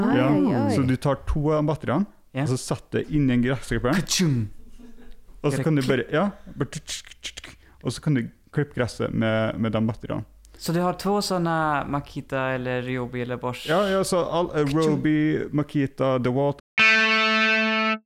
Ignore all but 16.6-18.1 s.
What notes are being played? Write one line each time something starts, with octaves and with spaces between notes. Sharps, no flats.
A3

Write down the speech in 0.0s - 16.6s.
Ja. Så du tar to av batteriene, Ja. og så setter det inni en gressklipperen, og så kan du bare Ja, bare og så kan du klippe gresset med, med de batteriene. Så du har två sådana Makita eller Ryobi eller Bosch? Ja, ja, så all, eh, Roby, Makita, DeWalt,